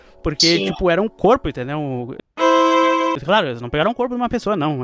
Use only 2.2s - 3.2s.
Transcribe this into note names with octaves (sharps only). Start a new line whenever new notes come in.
E4 C5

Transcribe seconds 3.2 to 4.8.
Claro, eles não pegaram o corpo de uma pessoa, não.